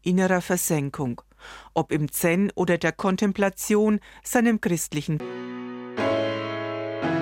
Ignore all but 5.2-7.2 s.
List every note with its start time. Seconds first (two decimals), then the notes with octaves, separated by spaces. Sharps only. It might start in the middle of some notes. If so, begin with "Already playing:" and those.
Already playing: B2 F#3 B3
5.97 A2 G#3 C#4 E4
7.02 C#3 E3 B3 E4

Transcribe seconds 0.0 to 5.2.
innerer Versenkung, ob im Zen oder der Kontemplation, seinem christlichen